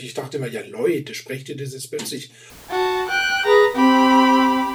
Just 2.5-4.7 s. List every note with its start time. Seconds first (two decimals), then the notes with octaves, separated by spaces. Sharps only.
2.71 F#4 A5
3.09 G5 F#6
3.45 G#4 B4 A#5
3.76 C4 G4 B5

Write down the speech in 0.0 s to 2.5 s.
Ich dachte immer, ja Leute, sprecht ihr das jetzt plötzlich